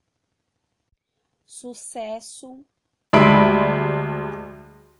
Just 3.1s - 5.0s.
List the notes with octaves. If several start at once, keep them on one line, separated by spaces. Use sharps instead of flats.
D2 G3 G#3 E5 B5 D7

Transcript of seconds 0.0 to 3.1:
Sucesso